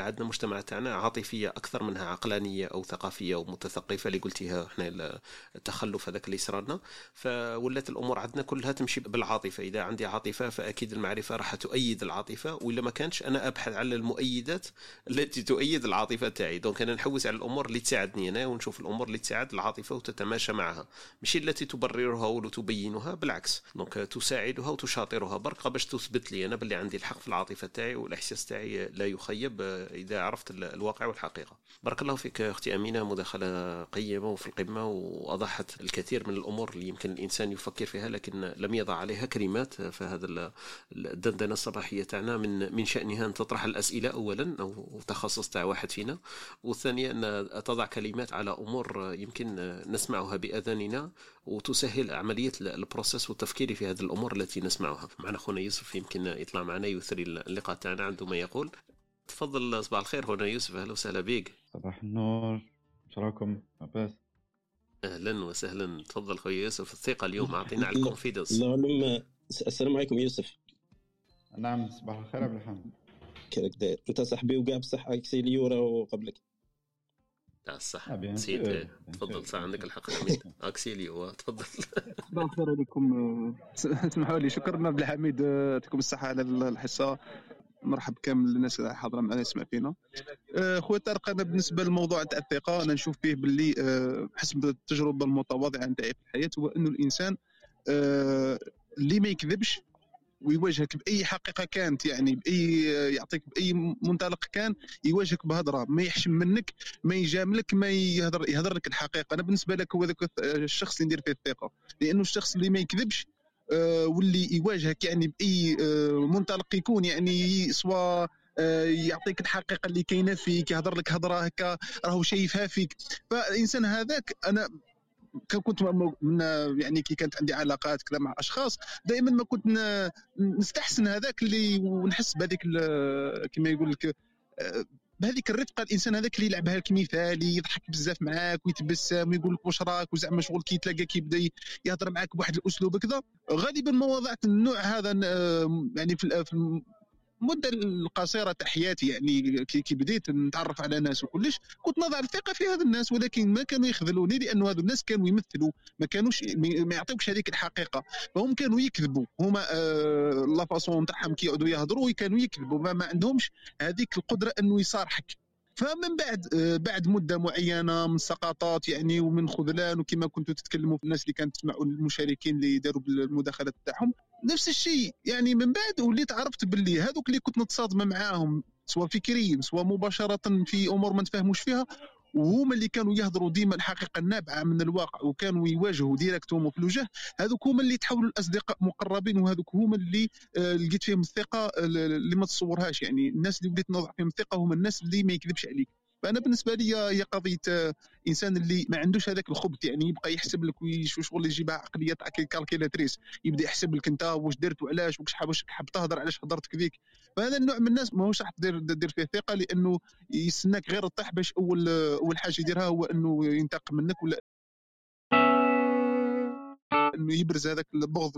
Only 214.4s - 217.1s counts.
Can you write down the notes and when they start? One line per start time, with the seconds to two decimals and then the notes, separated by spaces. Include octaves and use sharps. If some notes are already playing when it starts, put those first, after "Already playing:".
215.32 B3 C#4 E5
216.92 D4 A4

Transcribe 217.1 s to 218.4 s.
أنه يبرز هذاك البغض